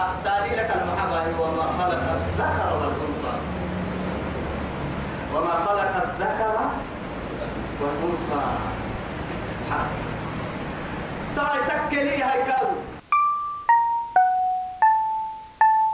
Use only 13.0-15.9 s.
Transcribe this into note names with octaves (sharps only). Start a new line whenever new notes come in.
D6
A#5
F#5
A5
A5